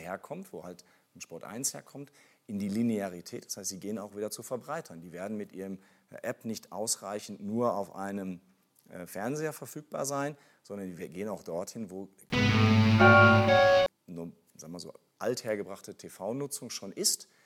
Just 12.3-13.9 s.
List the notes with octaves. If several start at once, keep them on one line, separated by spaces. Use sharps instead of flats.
G#2 C3 B3
A2
F#4 D5 G5 F6
F2 C#5 F#5